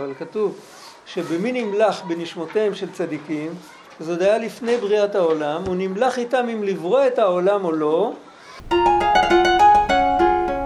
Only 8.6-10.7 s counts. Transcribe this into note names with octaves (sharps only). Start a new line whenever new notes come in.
F4 A#5
G#5
G#4 F5
F#5
F5
F4 F#5
F#5
G#4 G#5
G#5
C#4 F#5
F4 G#4
C#4